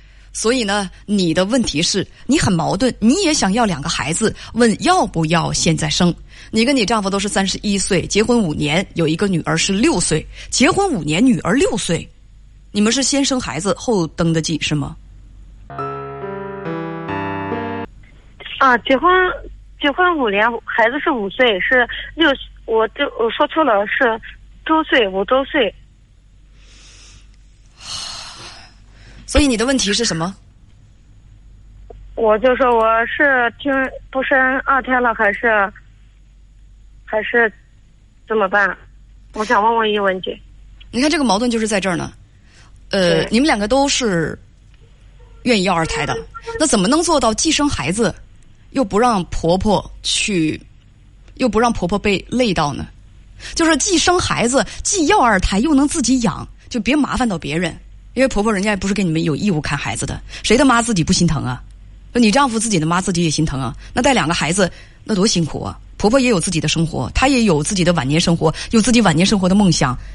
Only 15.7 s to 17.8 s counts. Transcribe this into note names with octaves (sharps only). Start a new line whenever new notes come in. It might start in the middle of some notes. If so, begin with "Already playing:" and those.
Already playing: C#2
C#3 E6
G3
E3
G2
A#3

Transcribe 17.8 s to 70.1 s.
啊，结婚结婚五年，孩子是五岁，是六，我就我说错了，是周岁，五周岁。所以你的问题是什么？我就说我是听不生二胎了，还是还是怎么办？我想问问一个问题。你看这个矛盾就是在这儿呢。呃，你们两个都是愿意要二胎的，那怎么能做到既生孩子，又不让婆婆去，又不让婆婆被累到呢？就是既生孩子，既要二胎，又能自己养，就别麻烦到别人。因为婆婆人家也不是给你们有义务看孩子的，谁的妈自己不心疼啊？那你丈夫自己的妈自己也心疼啊。那带两个孩子，那多辛苦啊！婆婆也有自己的生活，她也有自己的晚年生活，有自己晚年生活的梦想